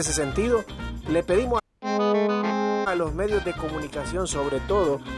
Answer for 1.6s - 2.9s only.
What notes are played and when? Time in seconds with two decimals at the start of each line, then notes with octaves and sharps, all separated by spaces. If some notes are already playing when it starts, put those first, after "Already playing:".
1.85 G#3 C4
1.99 B3
2.14 A3
2.29 B3
2.43 F3 A3 C4